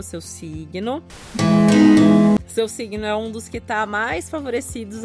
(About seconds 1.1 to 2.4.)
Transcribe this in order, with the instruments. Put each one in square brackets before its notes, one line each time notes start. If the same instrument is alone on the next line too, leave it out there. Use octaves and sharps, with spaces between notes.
[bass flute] A3
[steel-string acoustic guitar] E3 [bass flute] G#3
[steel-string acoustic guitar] B3 D#4
[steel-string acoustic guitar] E3 [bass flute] G#3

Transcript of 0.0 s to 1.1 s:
seu signo.